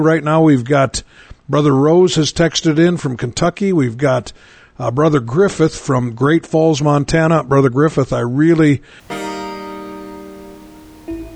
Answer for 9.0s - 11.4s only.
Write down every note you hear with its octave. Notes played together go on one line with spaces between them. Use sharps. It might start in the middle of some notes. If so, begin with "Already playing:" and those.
G3 A#3 D#4
G#1 E4